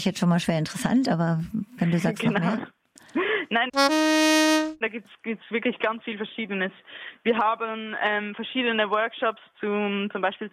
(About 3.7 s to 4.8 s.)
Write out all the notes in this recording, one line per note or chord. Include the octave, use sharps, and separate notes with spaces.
C#4
D#4